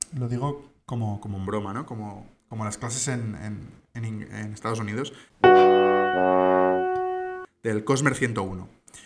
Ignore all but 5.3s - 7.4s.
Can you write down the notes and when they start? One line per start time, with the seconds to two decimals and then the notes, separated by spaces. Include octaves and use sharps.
5.43 G2 F#4
6.15 F#2